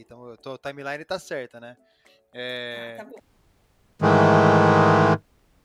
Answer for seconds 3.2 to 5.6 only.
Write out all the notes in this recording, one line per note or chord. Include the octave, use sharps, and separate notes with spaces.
G#2 D#3 E3 G#3 A3